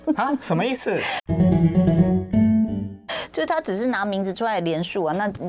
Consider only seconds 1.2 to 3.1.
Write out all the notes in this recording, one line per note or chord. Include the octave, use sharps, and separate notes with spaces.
F#2 E3
F#3
E3
F#2 E3
F#3
E3
F#2 F#3
G2 A3
G2